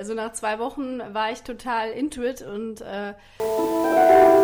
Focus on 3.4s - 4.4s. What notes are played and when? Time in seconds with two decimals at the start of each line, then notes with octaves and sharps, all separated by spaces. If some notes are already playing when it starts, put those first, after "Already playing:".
Already playing: A3 B5
3.58 E4 A5
3.84 A3 G5
3.92 E5 F#5
4.09 E4 G4
4.22 G4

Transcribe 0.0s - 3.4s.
Also nach zwei Wochen war ich total intuit und äh,